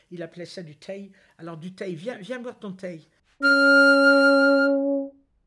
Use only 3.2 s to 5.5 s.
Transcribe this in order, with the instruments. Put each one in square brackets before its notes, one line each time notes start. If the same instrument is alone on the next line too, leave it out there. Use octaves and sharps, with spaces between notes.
[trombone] C#4 [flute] F6